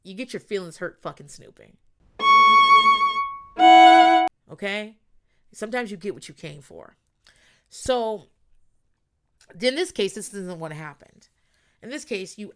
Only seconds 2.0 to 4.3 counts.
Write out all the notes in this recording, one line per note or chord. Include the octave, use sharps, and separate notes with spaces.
C#6
E4 F#5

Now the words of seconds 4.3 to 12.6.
okay sometimes you get what you came for so in this case this isn't what happened in this case, you